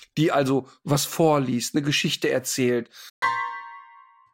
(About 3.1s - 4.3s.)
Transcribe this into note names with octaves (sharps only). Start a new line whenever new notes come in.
A#5 C6 C#6 G6 A6 B6